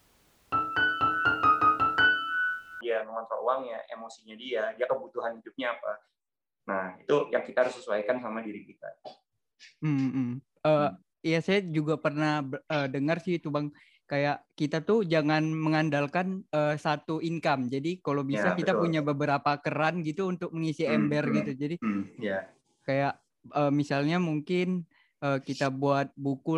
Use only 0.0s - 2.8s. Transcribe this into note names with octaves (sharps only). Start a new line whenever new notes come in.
E6
F#6
E6
F6
D#6
D#6
E6
F#6